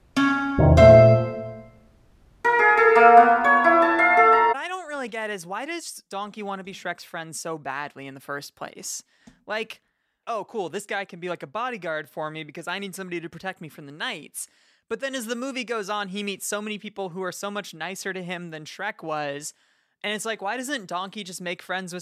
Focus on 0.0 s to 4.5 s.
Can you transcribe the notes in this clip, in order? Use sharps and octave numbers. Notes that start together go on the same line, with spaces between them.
C#4
E2 C3 D#3
A#2 A3 C5 E5
A#4
G#4
A4
A#3
B3
C#5
E4
A5
F5
A4
A#5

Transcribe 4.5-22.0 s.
I don't really get is why does Donkey want to be Shrek's friend so badly in the first place? Like oh, cool, this guy can be like a bodyguard for me because I need somebody to protect me from the knights. But then as the movie goes on, he meets so many people who are so much nicer to him than Shrek was. And it's like, why doesn't Donkey just make friends with